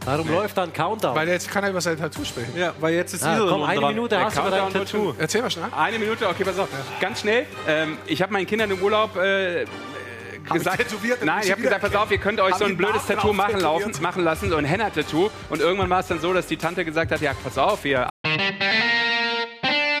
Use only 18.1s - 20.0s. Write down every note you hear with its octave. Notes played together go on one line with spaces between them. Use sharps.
D#3
G3
G3
A3
A#3
C4
D4